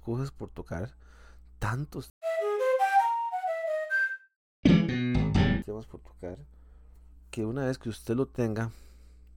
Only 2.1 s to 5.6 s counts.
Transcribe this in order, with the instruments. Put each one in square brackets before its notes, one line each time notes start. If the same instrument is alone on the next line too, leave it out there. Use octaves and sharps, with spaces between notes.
[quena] E5
G#4
C5
G5
A#5
F#5
E5
D#5
G6
[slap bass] C#3 E3 G#3 C#4
B2
G#1
D1 E2 G#2 G3